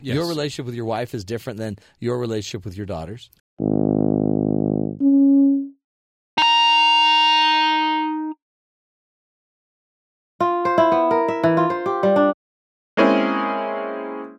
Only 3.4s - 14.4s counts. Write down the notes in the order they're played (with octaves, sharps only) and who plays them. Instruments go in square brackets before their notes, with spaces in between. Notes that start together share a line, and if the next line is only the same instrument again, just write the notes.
[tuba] G#1
C#4
[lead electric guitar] D#4 A#5
[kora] F4
C5
E4
B3
A#4
E5
E3
F4
C5
G4
G3
D4
[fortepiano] G#3 A#3 C4 C#4 E4 G#4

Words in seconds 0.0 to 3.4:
Yes. Your relationship with your wife is different than your relationship with your daughters.